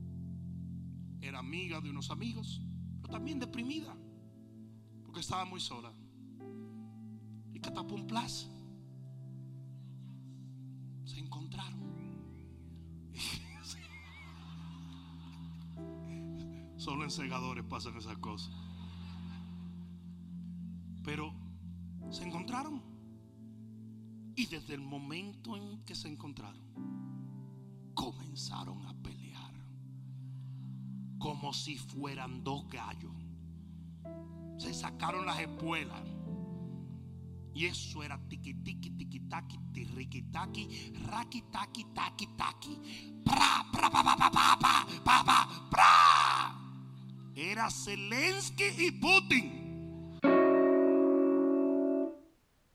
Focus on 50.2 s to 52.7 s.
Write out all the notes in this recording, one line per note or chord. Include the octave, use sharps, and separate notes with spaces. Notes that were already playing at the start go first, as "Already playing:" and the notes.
C#4 D4 E4 F#4 D#5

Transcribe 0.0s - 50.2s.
Era amiga de unos amigos, pero también deprimida, porque estaba muy sola. Y que. Se encontraron. Solo en segadores pasan esas cosas. Pero se encontraron. Y desde el momento en que se encontraron, comenzaron a pelear. Como si fueran dos gallos. Se sacaron las espuelas. Y eso era tiki tiki tiki taki tiriki taki raki taki taki taki pra pra pa pa pa pa pa pa pra era Zelensky y Putin